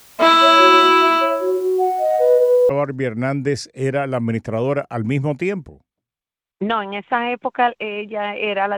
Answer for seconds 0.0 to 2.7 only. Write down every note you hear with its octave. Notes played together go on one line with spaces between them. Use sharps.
E4 E5
C#5
F#4
F#4
E5
C#5
F#4
F#4
F#5
D#5
B4
B4